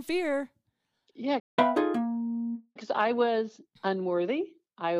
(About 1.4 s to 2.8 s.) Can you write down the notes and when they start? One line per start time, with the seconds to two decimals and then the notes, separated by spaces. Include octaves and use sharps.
1.58 B3 B4 E5 F5 G5 B5
1.76 D#4 F4 G#4 A4
1.94 A#3